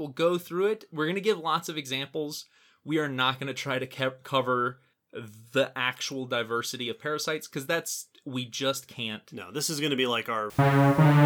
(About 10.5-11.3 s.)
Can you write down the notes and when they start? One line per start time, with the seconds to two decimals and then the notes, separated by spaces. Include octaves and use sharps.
10.58 C#3
10.98 D#3
11.05 D3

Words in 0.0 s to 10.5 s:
We'll go through it. We're going to give lots of examples. We are not going to try to ke- cover the actual diversity of parasites because that's we just can't. No, this is going to be like our